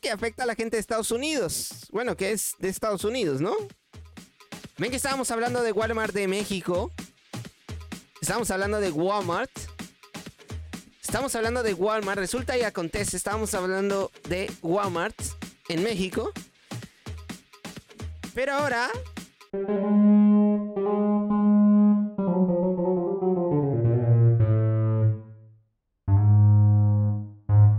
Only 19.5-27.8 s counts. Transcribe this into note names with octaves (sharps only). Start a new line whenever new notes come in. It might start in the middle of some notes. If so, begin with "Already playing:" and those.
G3
G#3
G3
G#3
G3
G#3
G#3
G3
F3
F#3
F3
F#3
F3
F#3
F3
G3
F#3
F3
D3
C#3
A#2
A#2
B2
A#2
A2
G2
G#2
G#2